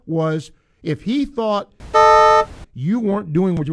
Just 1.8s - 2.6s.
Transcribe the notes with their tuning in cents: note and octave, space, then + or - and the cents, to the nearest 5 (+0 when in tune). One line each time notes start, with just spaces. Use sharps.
A4 +0 D#5 -20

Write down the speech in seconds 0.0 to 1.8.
was if he thought